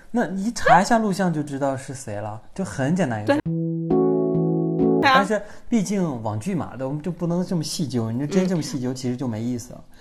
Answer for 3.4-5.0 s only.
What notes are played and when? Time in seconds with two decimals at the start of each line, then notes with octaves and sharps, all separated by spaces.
3.46 E3
3.90 A3 C#4 F#4
4.35 E3
4.79 A3 C#4 F#4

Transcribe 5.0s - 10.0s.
但是毕竟网剧嘛，我们就不能这么细究。你真这么细究，其实就没意思了。